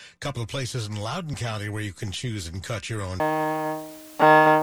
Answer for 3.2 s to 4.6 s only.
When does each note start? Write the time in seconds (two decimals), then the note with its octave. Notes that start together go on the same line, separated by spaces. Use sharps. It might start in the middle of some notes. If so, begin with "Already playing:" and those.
Already playing: D#3
4.19 D#3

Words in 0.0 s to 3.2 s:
a couple of places in Loudoun County where you can choose and cut your own